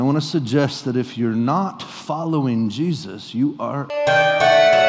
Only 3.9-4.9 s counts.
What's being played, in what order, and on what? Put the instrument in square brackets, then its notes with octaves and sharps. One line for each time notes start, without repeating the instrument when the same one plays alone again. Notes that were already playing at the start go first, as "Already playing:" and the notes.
Already playing: [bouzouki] D4
[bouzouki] D#3 [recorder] G5
[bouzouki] A3 [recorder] F#5
[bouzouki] F#3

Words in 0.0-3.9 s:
want to suggest that if you're not following Jesus, you are